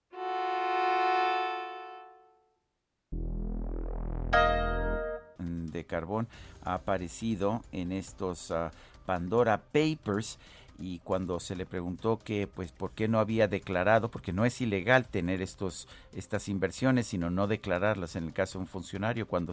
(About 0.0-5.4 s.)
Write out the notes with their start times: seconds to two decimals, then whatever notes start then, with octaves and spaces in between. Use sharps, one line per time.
0.15 F4 F#4 A4
3.12 E1
4.33 A#3 D#5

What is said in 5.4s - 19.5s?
mm, de carbón, ha aparecido en estos ah, Pandora Papers y cuando se le preguntó que pues por qué no había declarado, porque no es ilegal tener estos estas inversiones, sino no declararlas en el caso de un funcionario, cuando